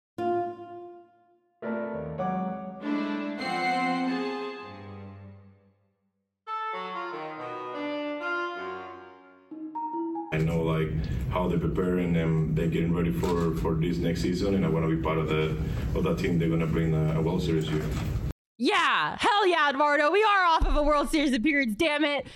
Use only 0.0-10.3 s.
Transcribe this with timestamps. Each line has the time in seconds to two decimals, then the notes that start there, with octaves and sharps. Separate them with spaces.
0.18 F4
1.62 A3 F4 A#4 B4 D5 A5
1.94 D#2 C#5
2.18 F#3 G#3 C#5 F#5 D6
2.80 G#3 A3 D4 E4 D5
3.37 F3 B3 C4 C5 F#5 C7
4.05 G#4 C5 A5
4.61 G2
6.47 A4
6.73 F#3
6.95 F4
7.12 D#3
7.38 B2
7.73 D4
8.20 F4
8.56 F#2
9.51 D#4
9.75 A#5
9.93 E4
10.15 G#5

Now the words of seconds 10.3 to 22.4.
I know like how they're preparing and they're getting ready for, for this next season, and I want to be part of the of that team. They're gonna bring a World Series here. Yeah, hell yeah, Eduardo. We are off of a World Series appearance, damn it.